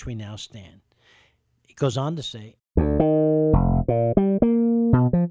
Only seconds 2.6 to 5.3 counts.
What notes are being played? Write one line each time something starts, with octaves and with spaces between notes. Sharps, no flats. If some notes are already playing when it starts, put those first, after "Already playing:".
D2
D#3
F1
A#2
G3
A#3
B2
F3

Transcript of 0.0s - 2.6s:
we now stand. It goes on to say,